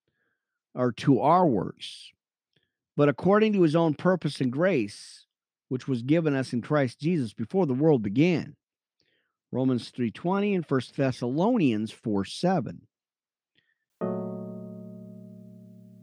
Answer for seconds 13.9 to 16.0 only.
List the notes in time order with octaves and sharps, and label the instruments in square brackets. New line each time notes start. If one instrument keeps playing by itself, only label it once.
[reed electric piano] A#2 F#3 A3 D#5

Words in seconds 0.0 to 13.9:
or to our works, but according to his own purpose and grace, which was given us in Christ Jesus before the world began. Romans 3:20 and 1 Thessalonians 4:7.